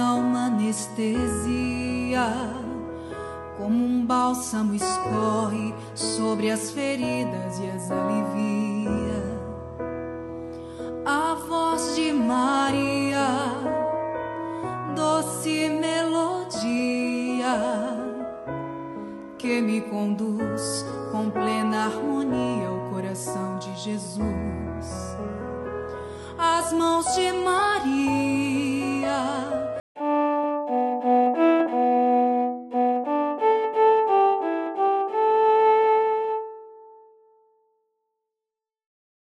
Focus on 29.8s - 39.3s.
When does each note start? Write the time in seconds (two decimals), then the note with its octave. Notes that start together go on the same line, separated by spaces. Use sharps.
29.99 D4
30.69 B3
31.03 B3
31.37 E4
31.70 B3
32.73 B3
33.07 D4
33.41 A4
33.75 A4
34.09 G4
34.43 E4
34.77 G4
35.11 A4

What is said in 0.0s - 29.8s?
alma anestesia como um bálsamo escorre sobre as feridas e as alivia. A voz de Maria, doce melodia, que me conduz com plena harmonia ao coração de Jesus. As mãos de Maria